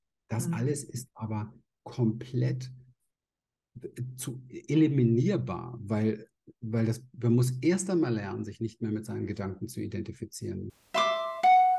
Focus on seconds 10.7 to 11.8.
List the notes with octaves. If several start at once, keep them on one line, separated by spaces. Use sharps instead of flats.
E5 C6 D6
F#5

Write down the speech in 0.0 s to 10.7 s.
Das mhm. alles ist aber komplett zu eliminierbar, weil, weil das, man muss erst einmal lernen, sich nicht mehr mit seinen Gedanken zu identifizieren,